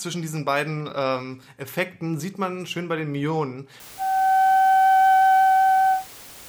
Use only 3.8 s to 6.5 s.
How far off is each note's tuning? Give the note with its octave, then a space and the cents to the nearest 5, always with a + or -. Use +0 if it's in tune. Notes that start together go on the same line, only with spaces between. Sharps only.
G5 -45